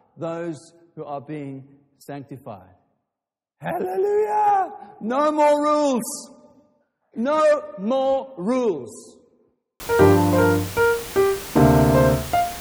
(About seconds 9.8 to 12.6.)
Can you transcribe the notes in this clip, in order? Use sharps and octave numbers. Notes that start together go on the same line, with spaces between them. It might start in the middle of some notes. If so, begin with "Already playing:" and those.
A#4
G2 F3 D4 G4
C5
A#4
A#4
G4
D2 C3 A#3 D4
C5
F5